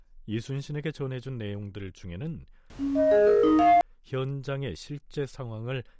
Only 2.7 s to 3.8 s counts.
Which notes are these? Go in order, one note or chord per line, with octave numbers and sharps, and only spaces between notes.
C#4
D#5
G#4
A#4
D#4
F5